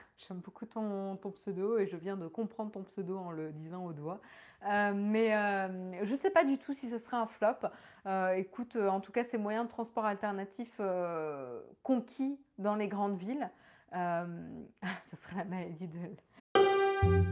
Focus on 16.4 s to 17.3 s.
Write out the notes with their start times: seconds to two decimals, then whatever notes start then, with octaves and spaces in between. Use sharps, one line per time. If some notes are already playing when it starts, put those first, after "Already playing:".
16.55 G4
17.03 F#2 F3